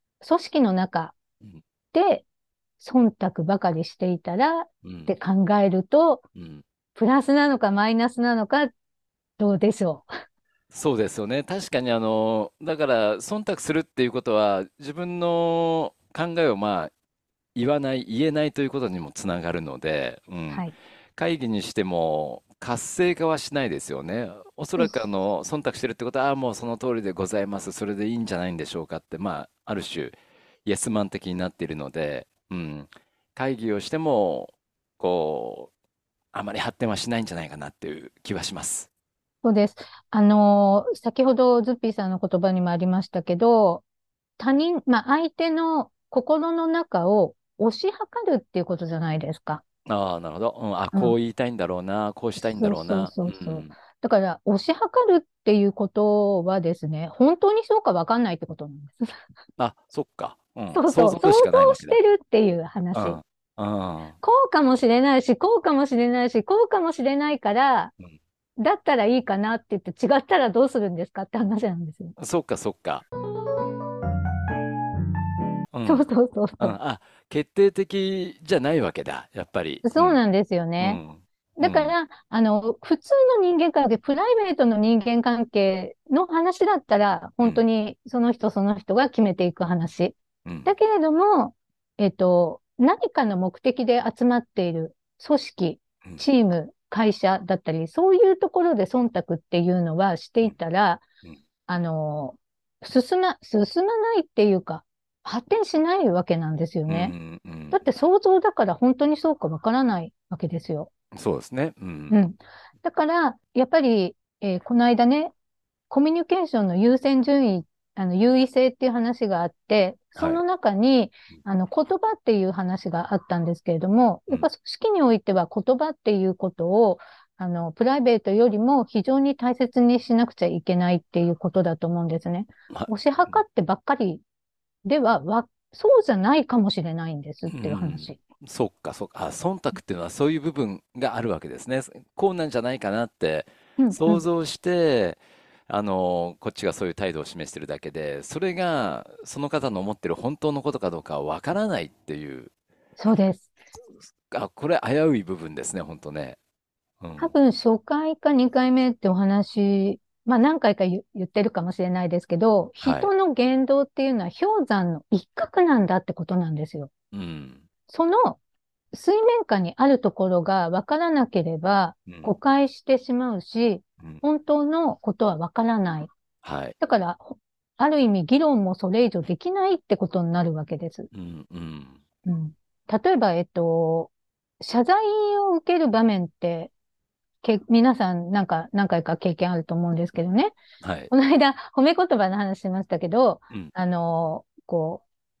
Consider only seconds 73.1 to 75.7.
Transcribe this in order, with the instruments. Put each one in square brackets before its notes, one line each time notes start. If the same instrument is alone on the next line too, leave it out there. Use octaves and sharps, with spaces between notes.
[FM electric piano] B2 F#3 B3 B4
G#4
A4
C#5
B2 A3 C#4 B4
D5
F2 D3 F#3 F5
F#5
B2 A3 D4 G#5
F#2 D3 F3
A5
C#3 F3 G#3 B3 D4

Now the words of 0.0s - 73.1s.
組織の中で、忖度ばかりしていたら、って考えると、うん、プラスなのかマイナスなのか、どうでしょう？そうですよね。確かにあの、だから、忖度するっていうことは、自分の考えをまあ、言わない、言えないということにもつながるので、うん。はい、会議にしても、活性化はしないですよね。おそらくあの、忖度してるってことは、ああ、もうその通りでございます。それでいいんじゃないんでしょうかって、まあ、ある種、イエスマン的になっているので、うん。会議をしても、こう、あまり発展はしないんじゃないかなっていう気はします。そうです。あの、先ほどズッピーさんの言葉にもありましたけど、他人、まあ、相手の心の中を推し量るっていうことじゃないですか。ああ、なるほど。うん、あ、こう言いたいんだろうな、うん、こうしたいんだろうな。そうそうそう、うん、だから、推し量るっていうことはですね、本当にそうかわかんないってことなんです。あ、そっか。うん、そうそう、想像してるっていう話。うんこうかもしれないし、こうかもしれないし、こうかもしれないから、だったらいいかなって言って違ったらどうするんですかって話なんですよ。そっかそっか。